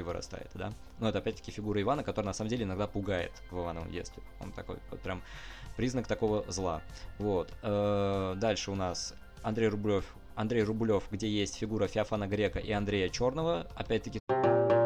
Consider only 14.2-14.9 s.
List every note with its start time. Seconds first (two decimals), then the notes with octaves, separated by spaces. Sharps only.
14.29 C3
14.44 A#2
14.70 A#2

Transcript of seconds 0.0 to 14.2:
вырастает, да. Но это опять-таки фигура Ивана, которая на самом деле иногда пугает в Ивановом детстве. Он такой вот прям признак такого зла. Вот. Э, дальше у нас Андрей Рублев Андрей Рублев, где есть фигура Феофана Грека и Андрея Черного, опять-таки